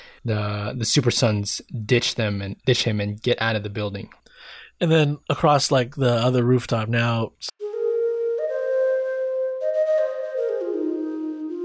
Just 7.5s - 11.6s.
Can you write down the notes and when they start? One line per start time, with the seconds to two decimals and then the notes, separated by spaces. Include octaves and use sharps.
7.60 G#4
7.73 A#4
8.38 D#5
8.48 C5
9.61 D#5
9.73 D#5
9.86 D#5
9.98 C5
10.24 C5
10.36 A#4
10.49 G#4
10.61 F4
10.74 D#4
11.49 F4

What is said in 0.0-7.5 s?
The the Super Sons ditch them and ditch him and get out of the building. And then across like the other rooftop now,